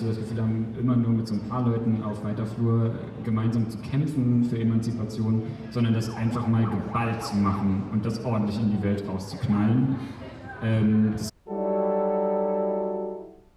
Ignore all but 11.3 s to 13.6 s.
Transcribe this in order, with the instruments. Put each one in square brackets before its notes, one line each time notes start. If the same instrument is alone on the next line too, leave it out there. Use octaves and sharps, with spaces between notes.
[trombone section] F#3 G3 D#4 E4 F#4 A4